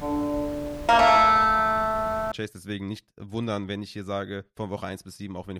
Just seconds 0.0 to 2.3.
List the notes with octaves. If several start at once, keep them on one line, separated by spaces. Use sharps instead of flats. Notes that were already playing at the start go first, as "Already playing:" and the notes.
Already playing: D3
A#3
A3